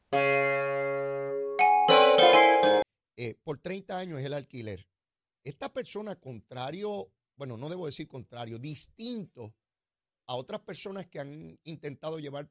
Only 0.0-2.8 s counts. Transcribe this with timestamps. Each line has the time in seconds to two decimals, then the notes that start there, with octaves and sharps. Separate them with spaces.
0.13 C#3
1.59 F#5 G#5
1.88 C4 C#4 A4 B4 D5 G5
2.18 B3 F4 A#4 C5 F#5
2.33 E4 G#5 C6 C7
2.63 G#2 C5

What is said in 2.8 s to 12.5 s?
Eh, por 30 años es el alquiler. Esta persona, contrario, bueno, no debo decir contrario, distinto a otras personas que han intentado llevar